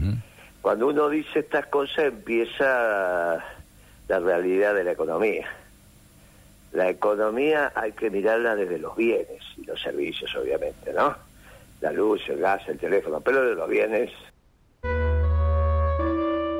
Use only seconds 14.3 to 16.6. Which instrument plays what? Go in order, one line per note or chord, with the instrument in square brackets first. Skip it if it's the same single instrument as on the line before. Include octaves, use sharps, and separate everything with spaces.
[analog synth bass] D#2 [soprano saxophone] B4
[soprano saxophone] C#5
[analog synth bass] E4 [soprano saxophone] D5